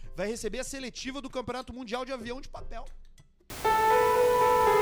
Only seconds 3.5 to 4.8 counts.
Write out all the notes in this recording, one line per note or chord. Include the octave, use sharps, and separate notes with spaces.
A4
B4
B4
A4
G#4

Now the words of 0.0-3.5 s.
Vai receber a seletiva do campeonato mundial de avião de papel.